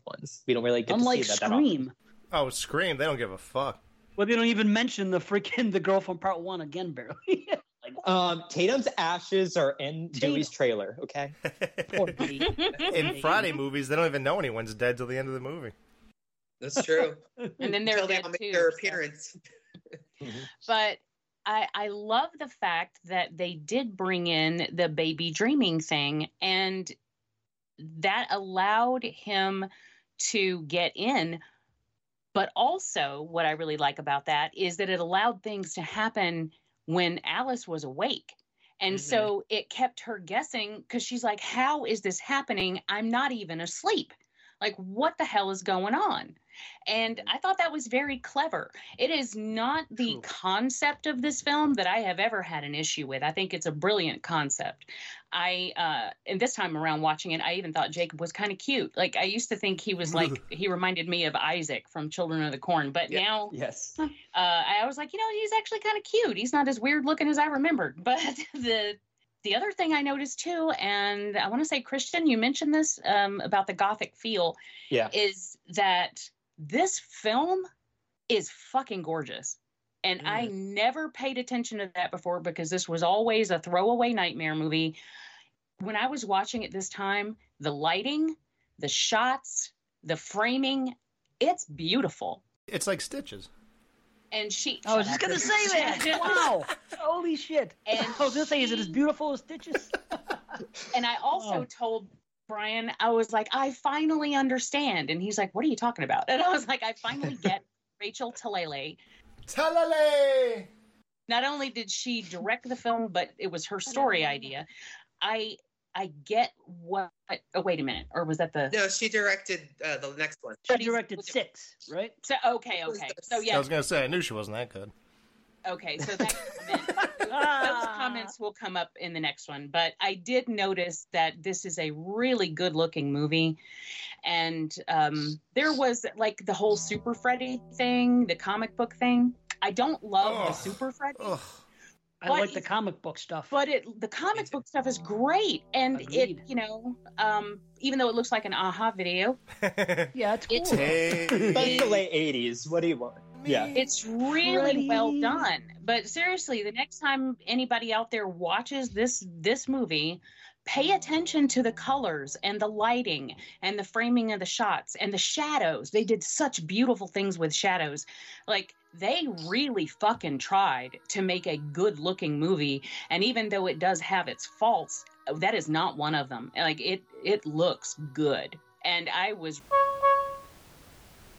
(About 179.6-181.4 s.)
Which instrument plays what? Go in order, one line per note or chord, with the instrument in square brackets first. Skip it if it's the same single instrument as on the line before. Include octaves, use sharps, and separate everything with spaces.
[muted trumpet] C#5
C#5